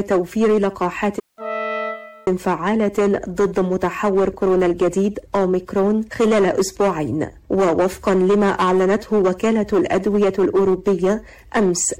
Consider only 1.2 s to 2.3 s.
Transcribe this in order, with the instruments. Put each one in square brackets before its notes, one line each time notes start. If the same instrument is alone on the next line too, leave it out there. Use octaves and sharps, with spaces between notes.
[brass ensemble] A3 D#5 E5